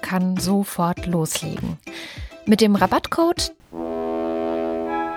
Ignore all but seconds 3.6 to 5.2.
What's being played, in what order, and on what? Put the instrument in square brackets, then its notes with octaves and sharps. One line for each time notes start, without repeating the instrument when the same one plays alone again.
[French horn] E2
[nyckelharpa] E4 G#5